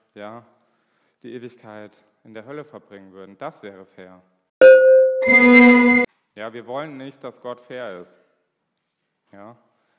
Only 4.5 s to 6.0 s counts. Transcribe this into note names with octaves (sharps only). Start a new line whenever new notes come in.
C5
B3 B4 C7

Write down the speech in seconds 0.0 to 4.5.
ja, die Ewigkeit in der Hölle verbringen würden. Das wäre fair.